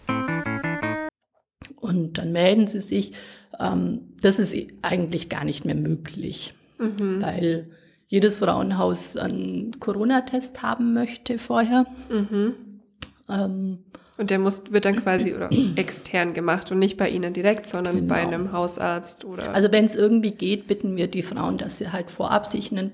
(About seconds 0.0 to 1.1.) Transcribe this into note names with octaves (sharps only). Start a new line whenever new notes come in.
A2 C4
E3 D4
A2 C#4
E3 D4
A2 D#4